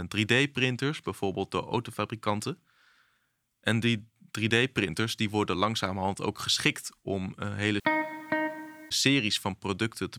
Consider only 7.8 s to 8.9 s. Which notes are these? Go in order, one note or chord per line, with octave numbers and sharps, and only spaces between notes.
D#4
D#4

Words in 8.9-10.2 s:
series van producten te